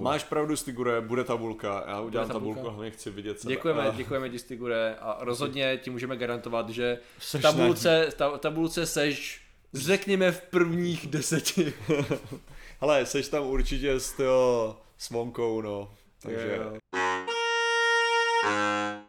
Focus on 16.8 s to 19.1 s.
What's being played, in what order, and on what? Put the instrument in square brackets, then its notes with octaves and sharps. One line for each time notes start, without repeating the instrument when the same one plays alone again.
[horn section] F#2
A#4
G#2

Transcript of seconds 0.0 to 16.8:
Máš pravdu, Stigure, bude tabulka. Já udělám tabulka? tabulku, hlavně chci vidět sebe. Děkujeme, A- děkujeme ti Stigure a rozhodně ti můžeme garantovat, že v Seš tabulce, ta, tabulce seš řekněme v prvních deseti. Hele, seš tam určitě s, tyjo, s Vonkou, no. Takže Jo, jo.